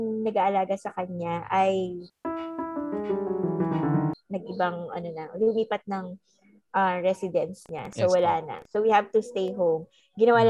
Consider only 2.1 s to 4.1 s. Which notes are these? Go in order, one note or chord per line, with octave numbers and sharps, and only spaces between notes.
E4
E4
D4
G#3
G3
F#3
E3
E3
D#3
D3
D#3